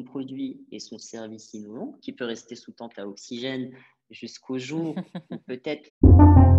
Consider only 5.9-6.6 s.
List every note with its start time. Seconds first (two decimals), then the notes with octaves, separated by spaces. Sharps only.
6.03 F2 C4
6.19 D4
6.36 C3 C4